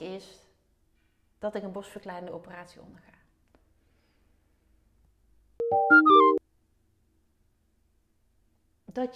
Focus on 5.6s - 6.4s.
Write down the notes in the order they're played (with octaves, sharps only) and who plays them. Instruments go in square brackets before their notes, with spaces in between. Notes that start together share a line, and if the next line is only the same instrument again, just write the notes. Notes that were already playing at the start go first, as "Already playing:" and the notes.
Already playing: [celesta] A#4
D5 G5
[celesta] D#4 [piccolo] F6
[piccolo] D#6
[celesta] G4 [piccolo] D6
[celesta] A#4
[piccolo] C6